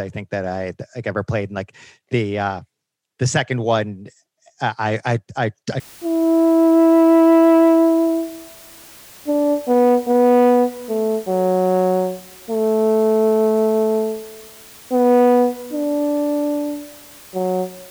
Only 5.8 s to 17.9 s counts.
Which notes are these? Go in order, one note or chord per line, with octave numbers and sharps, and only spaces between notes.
E4
D4
B3
B3
A3
F#3
A3
B3
D4
F#3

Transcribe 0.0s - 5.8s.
I think that I like ever played. And like the uh, the second one I, I I I